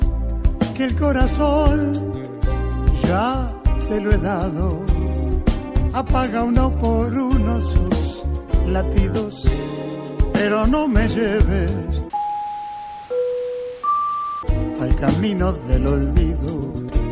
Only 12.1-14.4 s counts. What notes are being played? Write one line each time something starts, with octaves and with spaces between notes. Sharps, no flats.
G#5
B4
D6